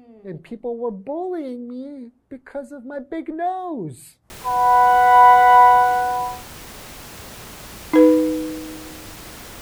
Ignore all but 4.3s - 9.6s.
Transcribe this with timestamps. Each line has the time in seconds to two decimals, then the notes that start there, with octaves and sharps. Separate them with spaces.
4.45 B4 F#5 B5
7.93 D#4 B4